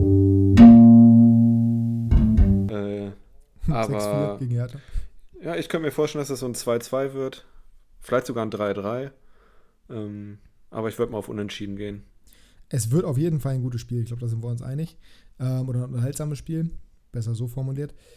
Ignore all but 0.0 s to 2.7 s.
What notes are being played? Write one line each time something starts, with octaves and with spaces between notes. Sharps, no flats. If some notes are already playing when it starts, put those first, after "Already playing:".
Already playing: G2
A#2
A#2
A2
G2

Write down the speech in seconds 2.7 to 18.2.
Äh, aber gegen Hertha. Ja, ich könnte mir vorstellen, dass es so ein 2-2 wird. Vielleicht sogar ein 3-3. Ähm, aber ich würde mal auf Unentschieden gehen. Es wird auf jeden Fall ein gutes Spiel. Ich glaube, da sind wir uns einig. Ähm, oder ein unterhaltsames Spiel. Besser so formuliert.